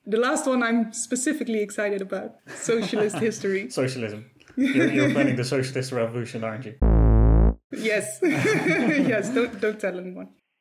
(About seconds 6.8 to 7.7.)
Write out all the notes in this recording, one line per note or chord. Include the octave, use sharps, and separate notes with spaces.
A1